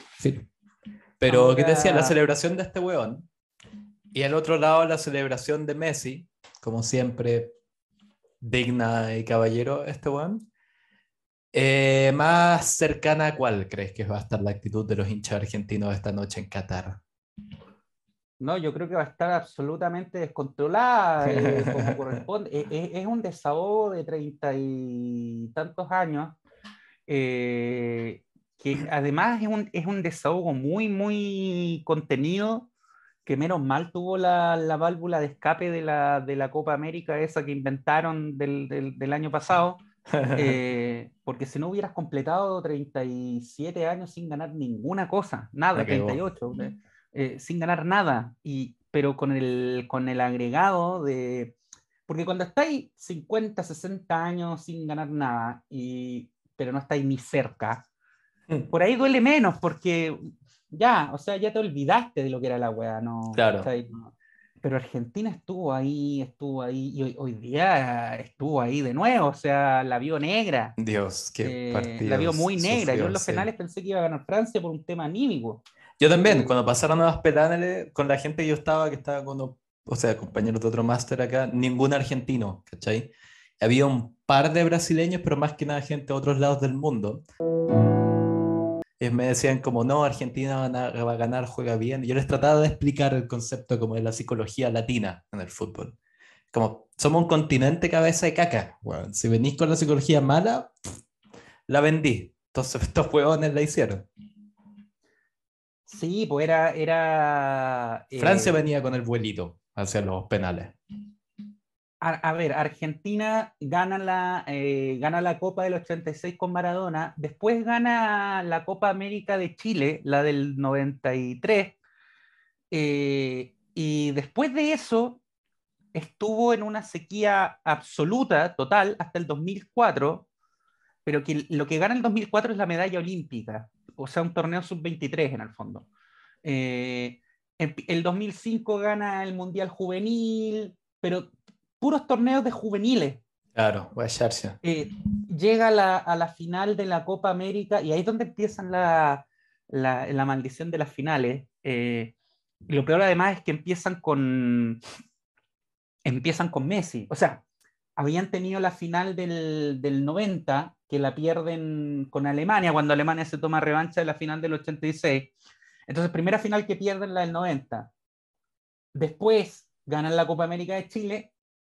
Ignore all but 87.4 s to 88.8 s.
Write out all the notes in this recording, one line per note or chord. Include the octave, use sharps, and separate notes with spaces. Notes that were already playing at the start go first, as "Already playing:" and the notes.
Already playing: E3 B3
A2 E3 D4 F#4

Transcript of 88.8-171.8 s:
Y me decían como, no, Argentina va a, ganar, juega bien. Y yo les trataba de explicar el concepto como de la psicología latina en el fútbol. Como, somos un continente cabeza de caca. Bueno, si venís con la psicología mala, la vendí. Entonces estos huevones la hicieron. Sí, pues era. era Francia eh, venía con el vuelito hacia los penales. A, ver, Argentina gana la, eh, gana la Copa del 86 con Maradona, después gana la Copa América de Chile, la del 93, eh, y después de eso estuvo en una sequía absoluta, total, hasta el 2004, pero que lo que gana el 2004 es la medalla olímpica o sea, un torneo sub-23 en el fondo. Eh, el 2005 gana el Mundial Juvenil, pero puros torneos de juveniles. Claro, voy a eh, llega a la, final de la Copa América y ahí es donde empiezan la, la, maldición de las finales. Eh, y lo peor además es que empiezan con, empiezan con Messi. O sea, habían tenido la final del, del 90 que la pierden con Alemania, cuando Alemania se toma revancha de la final del 86. Entonces, primera final que pierden la del 90. Después ganan la Copa América de Chile,